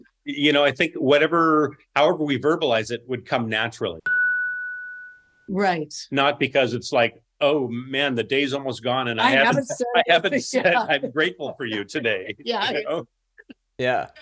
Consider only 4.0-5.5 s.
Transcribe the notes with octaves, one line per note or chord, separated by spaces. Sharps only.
F#6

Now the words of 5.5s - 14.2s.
Right. Not because it's like, oh man, the day's almost gone and I, I haven't haven't said I haven't said yeah. I'm grateful for you today. Yeah. You know? Yeah.